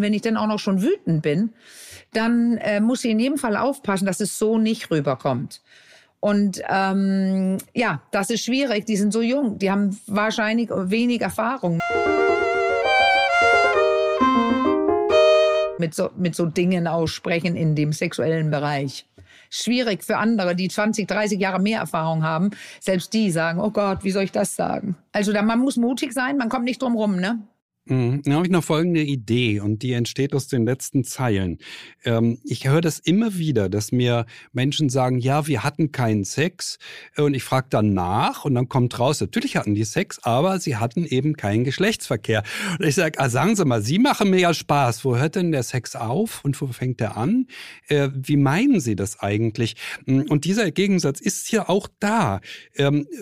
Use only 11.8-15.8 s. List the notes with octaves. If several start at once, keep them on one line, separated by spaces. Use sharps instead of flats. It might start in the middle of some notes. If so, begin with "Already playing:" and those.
Already playing: F5
A#4
F4 G#4
D#4 G4
G4 A#4
F4 G#4
G4 A#4
G4 A#4
A#4 C#5
C5 D#5 G5
C#5 F5
C#5 F5
F5
A#4 C#5
G#4 C5
G#4 C5
G4 A#4 D#5
C4 C5
A#3
C4
D#4 G4
F4 G#4
G4 A#4 D#5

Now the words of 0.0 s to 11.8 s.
wenn ich dann auch noch schon wütend bin, dann äh, muss sie in jedem Fall aufpassen, dass es so nicht rüberkommt. Und ähm, ja, das ist schwierig. Die sind so jung, die haben wahrscheinlich wenig Erfahrung